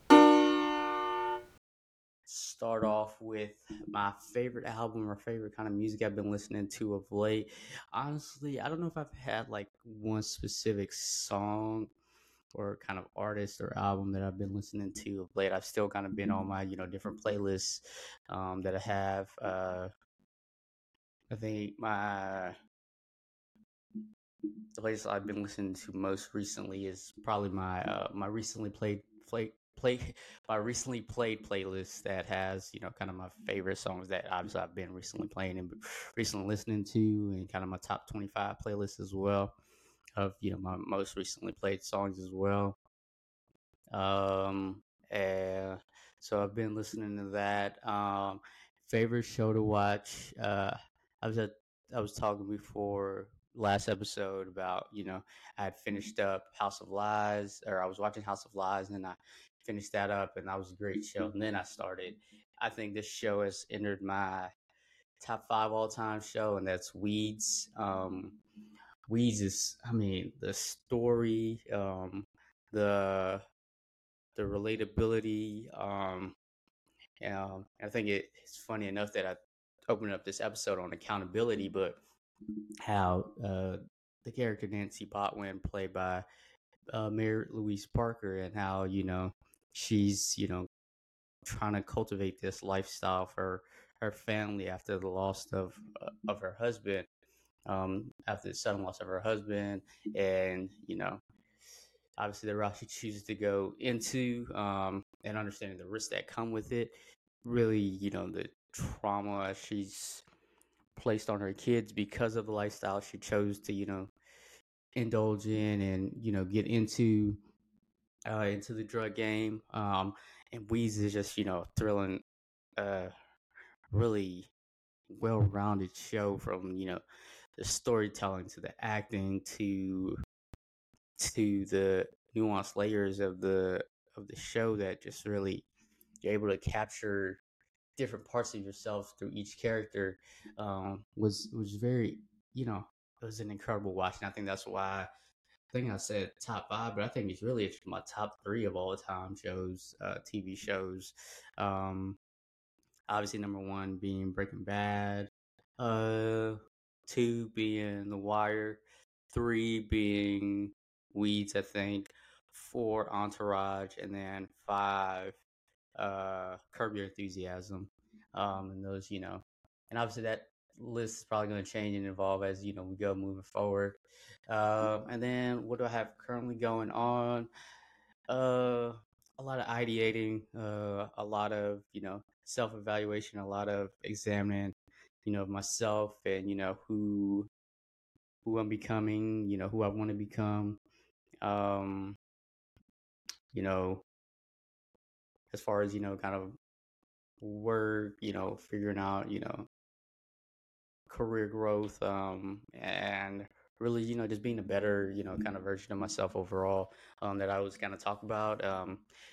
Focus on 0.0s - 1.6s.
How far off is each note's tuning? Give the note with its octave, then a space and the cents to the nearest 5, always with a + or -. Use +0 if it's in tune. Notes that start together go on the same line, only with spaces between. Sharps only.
D4 +25 F#4 -35 A#4 +15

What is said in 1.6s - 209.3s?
start off with my favorite album or favorite kind of music I've been listening to of late. Honestly, I don't know if I've had like one specific song or kind of artist or album that I've been listening to of late. I've still kind of been on my, you know, different playlists um, that I have. Uh, I think my the latest I've been listening to most recently is probably my uh, my recently played play play my recently played playlist that has you know kind of my favorite songs that obviously I've been recently playing and recently listening to and kind of my top 25 playlist as well of you know my most recently played songs as well. Um, and so I've been listening to that. Um, favorite show to watch. Uh, I was at I was talking before last episode about you know I had finished up House of Lies or I was watching House of Lies and then I finished that up and that was a great show and then I started I think this show has entered my top five all time show and that's Weeds. Um Weeds is I mean the story um the the relatability um um I think it, it's funny enough that I opened up this episode on accountability but how uh, the character Nancy Botwin, played by uh, Mary Louise Parker, and how you know she's you know trying to cultivate this lifestyle for her family after the loss of uh, of her husband, um, after the sudden loss of her husband, and you know obviously the route she chooses to go into, um, and understanding the risks that come with it. Really, you know the trauma she's placed on her kids because of the lifestyle she chose to, you know, indulge in and, you know, get into uh, into the drug game. Um, and Weeds is just, you know, thrilling, uh, really well rounded show from, you know, the storytelling to the acting to to the nuanced layers of the of the show that just really you're able to capture different parts of yourself through each character um, was was very you know it was an incredible watch and I think that's why I think I said top five but I think it's really my top three of all time shows uh, TV shows. Um, obviously number one being Breaking Bad uh, two being The Wire three being Weeds I think four Entourage and then five uh, Curb Your Enthusiasm, um, and those, you know, and obviously that list is probably going to change and evolve as you know we go moving forward. Um, and then what do I have currently going on? Uh, a lot of ideating, uh, a lot of you know self evaluation, a lot of examining, you know, myself and you know who who I'm becoming, you know, who I want to become. Um, you know, as far as you know kind of work you know figuring out you know career growth um and really you know just being a better you know kind of version of myself overall um that i was kind of talk about um